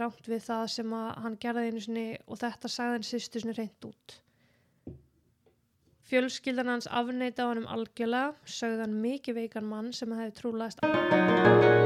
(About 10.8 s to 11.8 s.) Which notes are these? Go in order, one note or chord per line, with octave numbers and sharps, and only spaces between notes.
D#4
C#4 F4
F#3 D#4
A#3 F4
F#4
A#2 G#4
C#4 F#4